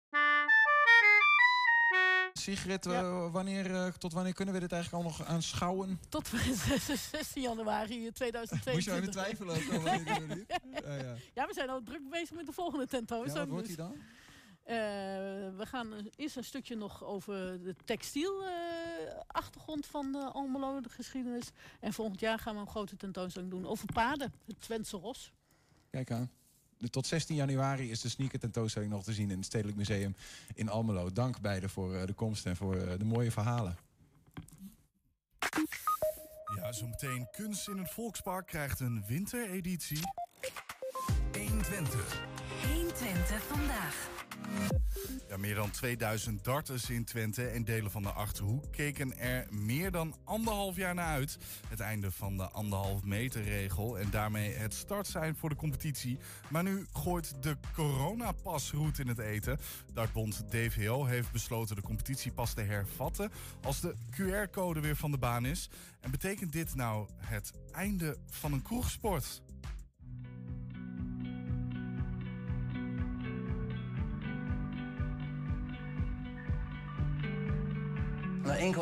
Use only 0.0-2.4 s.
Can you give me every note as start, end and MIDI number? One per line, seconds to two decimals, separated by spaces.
0.14 0.41 62
0.48 0.66 81
0.66 0.82 74
0.86 1.02 70
1.02 1.18 68
1.20 1.35 86
1.39 1.62 83
1.67 1.90 82
1.92 2.23 66